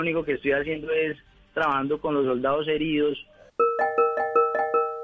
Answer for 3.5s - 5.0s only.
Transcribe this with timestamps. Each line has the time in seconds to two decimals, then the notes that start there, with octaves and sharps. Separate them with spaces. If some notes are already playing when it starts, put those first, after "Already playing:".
3.59 A#4
3.79 D#5 G5
3.98 A#4
4.17 D#5 G5
4.36 A#4
4.55 D#5 G5
4.74 A#4